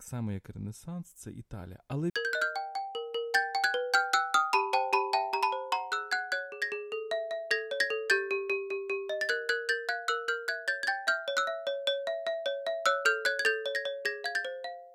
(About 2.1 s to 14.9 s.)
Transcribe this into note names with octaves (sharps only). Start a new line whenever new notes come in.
A#4 G#6
G6
D#5 F#6
F6 G6
G5
G5
A#4
A#4
G5 G6 A6
G5
F#6 G#6
B4
G5 F6 G6
G5 E6 F#6
G5 D#6 F6
G4 A5 B5
C5 G5 A5
G4 A5 B5
E5 G5 A5
G4 A#5
A5 B5
C5
F#5 A#5 C6
G#4 E6 F#6
F#5 F#6 G#6
C#5 F#6 G#6
G#4
G#6 A#6
G#4
A4
E5
E5
A4 G#6 A#6
C#5
G#6 A#6
A4
G4 G6 A6
G4
G4
G4
G4
D#5
A6
A#4 F#6 G#6
A#4 F#6 G#6
A#4 G6 A6
F5 F#6 G#6
A#4 E6 F#6
A#4 F6 G6
E5 F#6 G#6
C#5 G6 A6
G#6
G5 G6 A6
E5 F6 G6
C#5
E6 F#6
E5
C#5
C#5
E5
E5
C#5
E5
C#5 E6 F#6
A4 F6 G6
C#5 F#6 G#6
G#6
A4 G6 A6
C#5
G#6 A#6
C#5
G#4 G#6 A#6
F5 G#6
G6 A6
C5
F5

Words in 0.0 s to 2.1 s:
само, як Ренесанс, це Італія, але